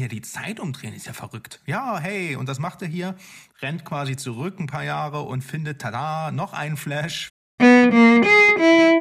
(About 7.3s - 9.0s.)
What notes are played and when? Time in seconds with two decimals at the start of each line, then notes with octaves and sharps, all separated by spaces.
7.61 B3
7.93 A#3
8.26 G#4
8.60 E4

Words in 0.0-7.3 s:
ich ja die Zeit umdrehen, ist ja verrückt. Ja, hey, und das macht er hier, rennt quasi zurück ein paar Jahre und findet tada, noch ein Flash.